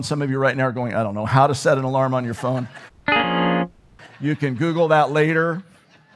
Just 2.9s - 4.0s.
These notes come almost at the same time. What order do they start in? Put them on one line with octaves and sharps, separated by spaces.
D4 G#4 A#3 C#4 F3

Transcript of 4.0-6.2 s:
You can Google that later